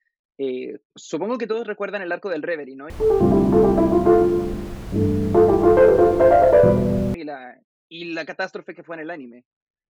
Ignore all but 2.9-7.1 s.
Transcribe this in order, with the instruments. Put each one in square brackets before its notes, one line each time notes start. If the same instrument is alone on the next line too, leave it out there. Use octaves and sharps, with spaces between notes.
[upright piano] A4
G4
D2 C3 G3 F4
E4 G4
F4 A4
E4 G4
E4
F4
F4 A4
G2 E3 A3
F4 A4
E4 G4
F4 A4
A4 C5
G4 B4
F4 A4
C5 E5
D5 F5
C5 E5
B4 D5
E2 B2 G3